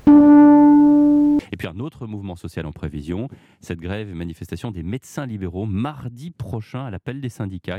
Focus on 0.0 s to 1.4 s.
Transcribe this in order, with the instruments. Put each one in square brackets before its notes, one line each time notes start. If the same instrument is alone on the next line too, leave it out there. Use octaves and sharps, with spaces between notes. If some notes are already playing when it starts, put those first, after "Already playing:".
[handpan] D4